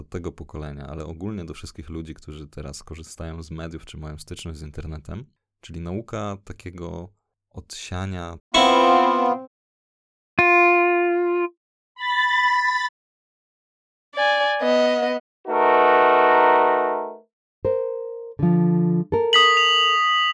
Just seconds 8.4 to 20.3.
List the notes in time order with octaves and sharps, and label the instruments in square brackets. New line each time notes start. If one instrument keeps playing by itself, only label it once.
[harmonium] B3 F4 [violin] C4 [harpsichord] E4 C#6
[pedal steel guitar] F4
[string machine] B5 A6
[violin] D5 G#5
B3 D#5
[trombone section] A3 D#4 F#4 A#4 B4
[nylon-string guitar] A#4 C5
D3 F3
A4 A#4
[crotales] D#6 B6 F#7
F7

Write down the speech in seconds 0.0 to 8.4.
tego pokolenia, ale ogólnie do wszystkich ludzi, którzy teraz korzystają z mediów czy mają styczność z internetem, czyli nauka takiego odsiania